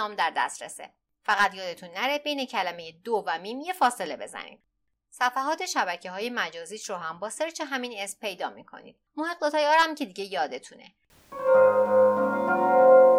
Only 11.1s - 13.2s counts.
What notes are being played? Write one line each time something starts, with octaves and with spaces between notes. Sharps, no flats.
C#5
C5
A#4
G#2 G#3 G#4
G#2
A#3 C#4 A#4
F4 F5
F#3 F4 F5
A#5
C5 C6
C3 C5 C6